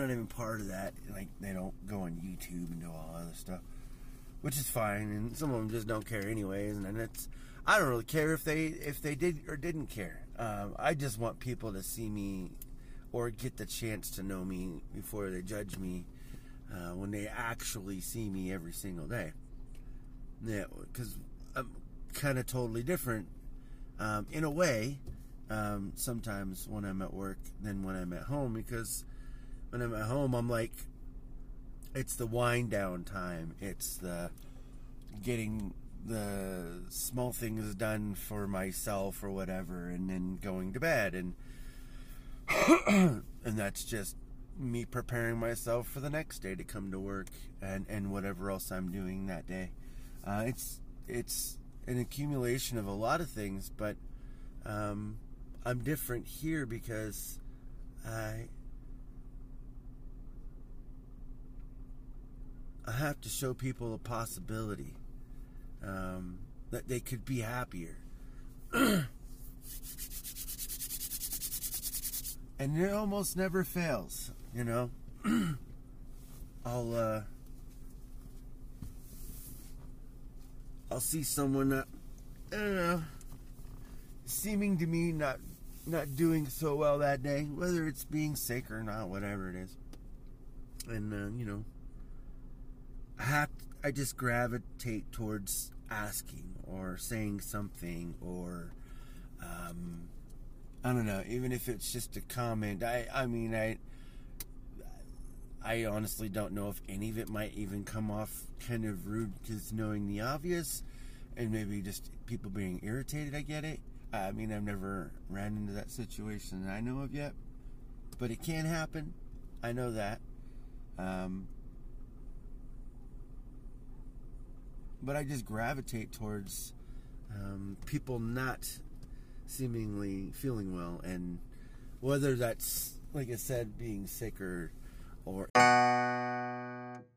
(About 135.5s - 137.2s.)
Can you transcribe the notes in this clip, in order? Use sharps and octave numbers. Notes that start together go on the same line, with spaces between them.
B2 F#5